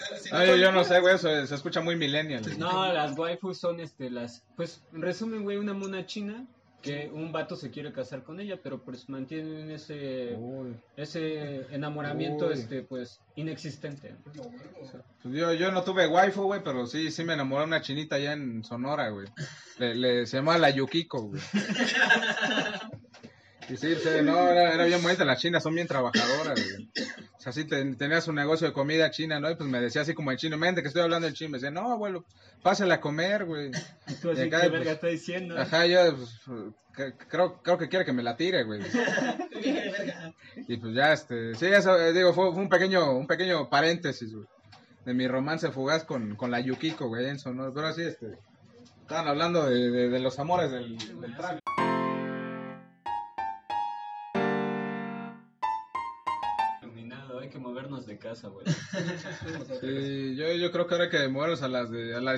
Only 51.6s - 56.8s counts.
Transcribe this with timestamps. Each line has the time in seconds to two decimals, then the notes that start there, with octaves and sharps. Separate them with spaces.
51.67 C#6
51.78 C3 F3 A3 C4 A#5 C6
53.06 G#5 A#5
53.38 G5 A5
53.70 G#5 A#5
54.35 D3 G3 A#3
55.63 A5 B5
55.95 A#5 C6
56.27 A#5 C6
56.43 G#5 A#5
56.59 G5 A5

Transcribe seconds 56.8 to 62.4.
iluminado, hay que movernos de casa, güey. Sí, yo, yo creo que ahora hay que movernos a las de, a la de